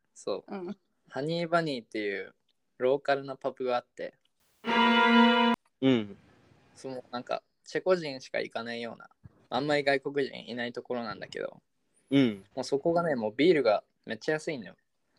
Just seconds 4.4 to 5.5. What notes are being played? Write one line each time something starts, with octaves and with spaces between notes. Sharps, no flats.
A#3 B4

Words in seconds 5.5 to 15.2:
うん。そのなんかチェコ人しか行かないようなあんまり外国人いないところなんだけどうん。もうそこがねもうビールがめっちゃ安いのよ。